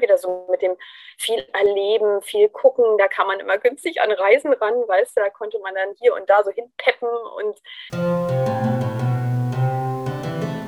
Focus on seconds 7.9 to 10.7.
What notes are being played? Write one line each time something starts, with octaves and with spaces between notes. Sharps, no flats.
F3
C3
A2
B2
A2
B2
C3
D3
E3
A3